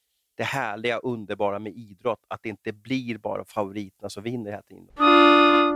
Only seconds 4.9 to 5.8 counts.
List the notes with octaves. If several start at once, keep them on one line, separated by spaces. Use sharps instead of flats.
D4 F4 D#6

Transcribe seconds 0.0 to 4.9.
det härliga, underbara med idrott. Att det inte blir bara favoriterna som vinner hela tiden.